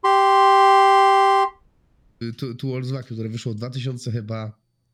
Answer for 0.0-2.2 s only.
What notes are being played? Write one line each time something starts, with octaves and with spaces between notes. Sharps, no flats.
G4 C6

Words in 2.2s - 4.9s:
tu, Two Walls 2, które wyszło w 2000 chyba